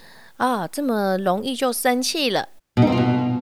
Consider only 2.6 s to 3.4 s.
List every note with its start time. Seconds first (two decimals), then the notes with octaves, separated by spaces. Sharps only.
2.77 B2
2.82 D#4
2.87 C4
2.92 F4
2.97 B2